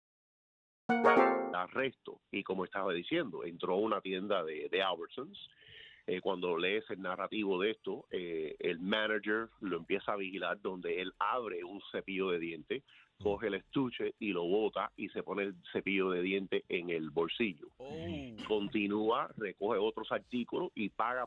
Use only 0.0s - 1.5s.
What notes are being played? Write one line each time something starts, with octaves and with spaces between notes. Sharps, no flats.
A#3 F#5
G#4 A#4 C#5 D#5 F#5
C4 F4 G4 A4 F5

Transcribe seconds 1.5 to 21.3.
arresto. Y como estaba diciendo, entró a una tienda de, de Albertsons. Eh, cuando lees el narrativo de esto, eh, el manager lo empieza a vigilar donde él abre un cepillo de diente, coge el estuche y lo bota y se pone el cepillo de diente en el bolsillo. Continúa, recoge otros artículos y paga